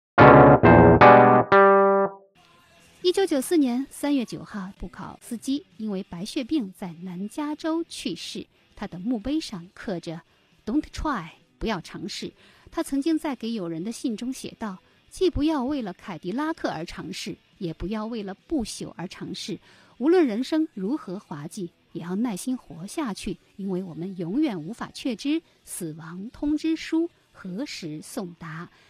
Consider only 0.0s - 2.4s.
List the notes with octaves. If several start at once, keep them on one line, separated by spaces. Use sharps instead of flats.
C#2 B2 D3 C#4 F4
A#1 E2 C5
B2 G3 G#3 D4 F#5 G#5
G3